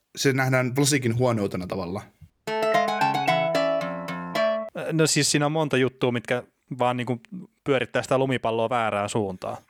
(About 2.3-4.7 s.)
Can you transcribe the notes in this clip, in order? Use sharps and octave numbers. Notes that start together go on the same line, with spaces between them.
A3
E5
G#3 D#5 F5
F#5 G#5
C#3 G5 A5
F#5 G#5
E3 E5 F#5
C#4 D5 E5
F2
F2
A3 D5 E5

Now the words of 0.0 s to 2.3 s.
se nähdään Vlasikin huonoutena tavallaan.